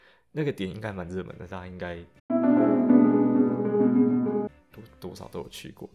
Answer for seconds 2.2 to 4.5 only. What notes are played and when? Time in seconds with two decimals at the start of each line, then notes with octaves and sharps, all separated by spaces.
2.30 B2 E4
2.43 B2 D4
2.57 G#3 C4 E4
2.74 B2
2.89 B2 B3 D4
3.04 G#3
3.20 B2
3.35 B2
3.50 G#3
3.65 G#3
3.80 B2
3.95 B2
4.10 B2
4.26 G#3